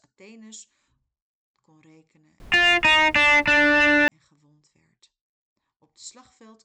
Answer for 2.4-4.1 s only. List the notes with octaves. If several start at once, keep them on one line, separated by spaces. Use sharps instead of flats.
F4
D#4
D4
D4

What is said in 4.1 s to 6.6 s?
en gewond werd. Op het slagveld